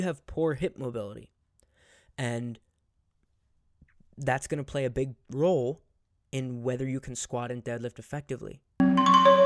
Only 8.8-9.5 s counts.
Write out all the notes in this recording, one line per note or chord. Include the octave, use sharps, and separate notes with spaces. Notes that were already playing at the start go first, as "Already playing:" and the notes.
Already playing: F#3 C4
C6
C#6
C6
C#5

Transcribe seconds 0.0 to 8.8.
have poor hip mobility, and that's going to play a big role in whether you can squat and deadlift effectively